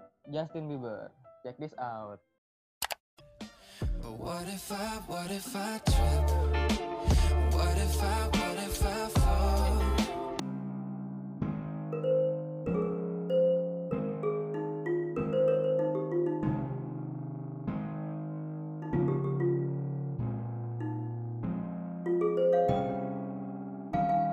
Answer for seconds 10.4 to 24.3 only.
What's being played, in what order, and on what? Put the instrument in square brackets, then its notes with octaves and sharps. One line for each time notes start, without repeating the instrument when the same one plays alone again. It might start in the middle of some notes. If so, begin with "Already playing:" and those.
Already playing: [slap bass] C#3 G3 C4
D#3 G#3 C4
[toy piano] A#4
C5
[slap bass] F3 G#3 C#4 [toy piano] A#4
[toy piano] G#4
A#4
C5
[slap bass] D#3 G#3 C4 [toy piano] A#4
[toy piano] G#4
D#4
F4
[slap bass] D#3 G#3 C4 [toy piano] A#4
[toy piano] C5
A#4 C#5
C5
D#4
G4
F4
D#4
[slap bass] C3 D#3 G#3 [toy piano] D#4
[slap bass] D#3 G#3 C4
[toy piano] D#4
[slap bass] C#3 F3 A#3 C#4 [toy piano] F4
[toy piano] G4
G4
F4
[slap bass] A#2 G#3 C4
[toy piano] D#4
[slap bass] F3 G#3 C4
[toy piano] F4
G#4
C5
C#5 F5
[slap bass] C3 G3 C#4 [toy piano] D#5 G5
[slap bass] D#3 G3 C#4 [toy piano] F5 G#5
[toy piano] F5 G#5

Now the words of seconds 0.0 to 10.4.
Justin Bieber. Check this out. But what if I, what if I trip?